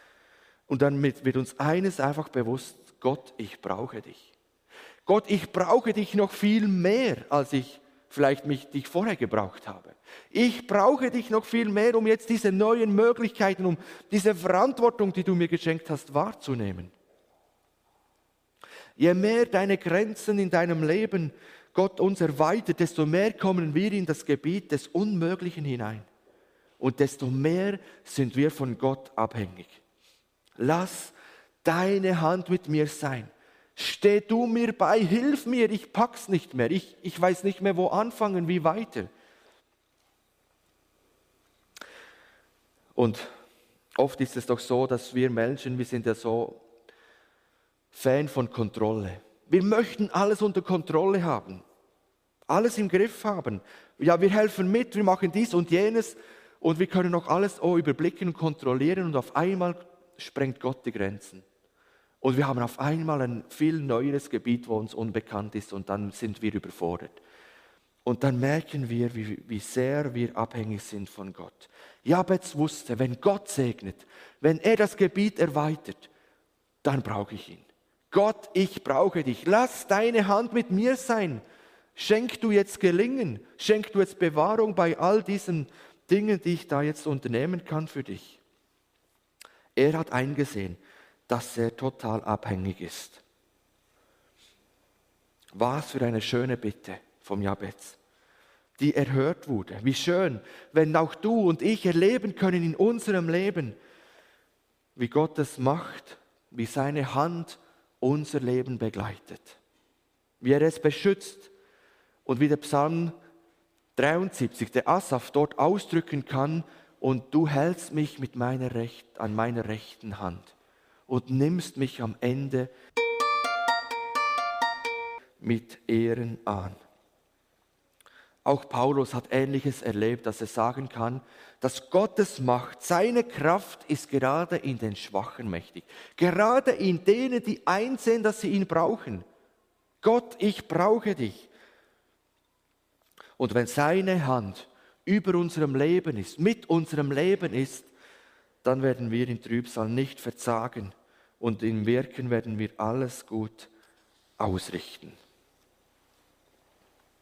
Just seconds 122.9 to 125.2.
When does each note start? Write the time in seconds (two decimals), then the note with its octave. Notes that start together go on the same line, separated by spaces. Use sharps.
122.97 A#4
123.20 D5
123.44 F5
123.68 A#5
123.91 A#4
124.15 D5
124.38 F5
124.62 A#5
124.85 A#4